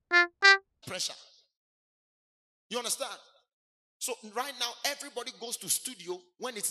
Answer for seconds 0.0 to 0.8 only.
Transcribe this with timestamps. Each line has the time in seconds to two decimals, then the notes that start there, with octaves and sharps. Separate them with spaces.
0.13 F4
0.43 G4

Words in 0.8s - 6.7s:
pressure. You understand? So right now, everybody goes to studio when it's